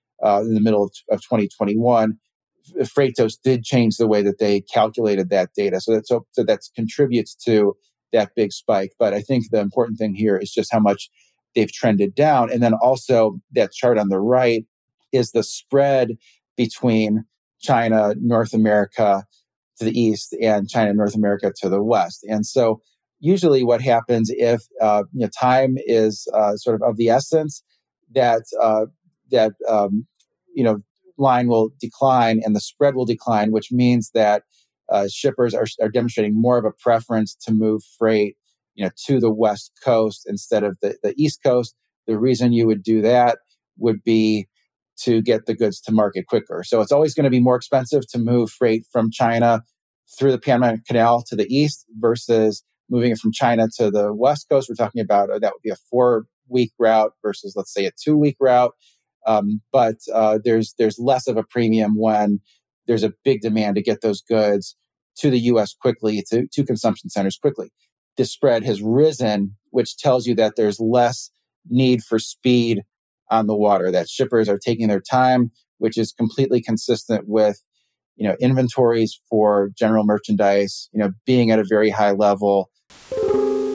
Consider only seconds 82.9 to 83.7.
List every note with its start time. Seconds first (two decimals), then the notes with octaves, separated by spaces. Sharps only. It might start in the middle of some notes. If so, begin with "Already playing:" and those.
83.12 C5
83.17 A4
83.23 G4
83.28 G#4
83.34 C4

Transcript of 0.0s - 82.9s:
uh, in the middle of, of 2021. Freightos did change the way that they calculated that data, so that so, so that contributes to that big spike. But I think the important thing here is just how much they've trended down, and then also that chart on the right is the spread between China, North America to the east, and China, North America to the west. And so, usually, what happens if uh, you know, time is uh, sort of of the essence, that uh, that um, you know line will decline and the spread will decline, which means that uh, shippers are, are demonstrating more of a preference to move freight you know to the west coast instead of the, the east coast. The reason you would do that would be to get the goods to market quicker. So it's always going to be more expensive to move freight from china through the panama canal to the east versus moving it from china to the west coast. We're talking about uh, that would be a four week route versus let's say a two week route um, but uh, there's there's less of a premium when there's a big demand to get those goods to the U.S. quickly to, to consumption centers quickly. The spread has risen, which tells you that there's less need for speed on the water. That shippers are taking their time, which is completely consistent with you know inventories for general merchandise. You know being at a very high level